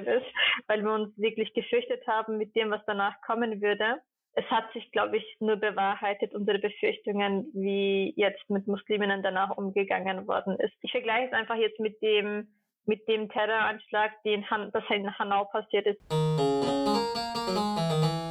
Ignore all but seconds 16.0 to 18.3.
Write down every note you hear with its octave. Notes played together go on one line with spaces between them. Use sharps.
D#3
C#3
B2
C#3
G#3
A#3
A#3
A#3
F#3
G#3
E3
D#3
E3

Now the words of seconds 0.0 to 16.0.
ist, weil wir uns wirklich gefürchtet haben mit dem, was danach kommen würde. Es hat sich, glaube ich, nur bewahrheitet, unsere Befürchtungen, wie jetzt mit Musliminnen danach umgegangen worden ist. Ich vergleiche es einfach jetzt mit dem, mit dem Terroranschlag, den Han, das in Hanau passiert ist.